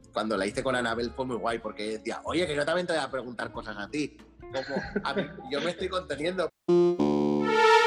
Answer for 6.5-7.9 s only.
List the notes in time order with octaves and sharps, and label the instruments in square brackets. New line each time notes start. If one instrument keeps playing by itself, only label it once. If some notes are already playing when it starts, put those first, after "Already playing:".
[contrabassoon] F3
D2
[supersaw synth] A4 A#4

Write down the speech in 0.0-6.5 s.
cuando la hice con Anabel fue muy guay porque decía, oye, que yo también te voy a preguntar cosas a ti como yo me estoy conteniendo,